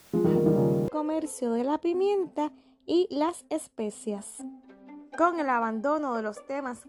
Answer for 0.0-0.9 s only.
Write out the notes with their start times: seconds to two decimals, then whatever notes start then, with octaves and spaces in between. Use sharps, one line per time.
0.13 F3 G#3
0.24 D#3 G3
0.35 G3 A#3
0.46 D#3 G3
0.56 C#3 F3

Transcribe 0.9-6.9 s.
comercio de la pimienta y las especias. Con el abandono de los temas